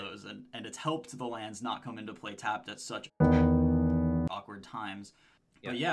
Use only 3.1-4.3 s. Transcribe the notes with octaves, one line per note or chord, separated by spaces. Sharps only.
E2 D#3 B3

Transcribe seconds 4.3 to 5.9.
awkward times but Yeah.